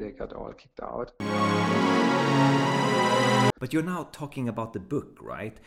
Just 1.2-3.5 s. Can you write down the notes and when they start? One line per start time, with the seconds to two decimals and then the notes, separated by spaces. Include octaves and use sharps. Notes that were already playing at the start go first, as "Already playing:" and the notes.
Already playing: G#2 F3 G#3 C#4 C#6
1.48 A2 F#3 A#3 C#4 B5
1.94 C#3 F3 A3 C#4 A#5
2.42 B2 G#3 C4 B5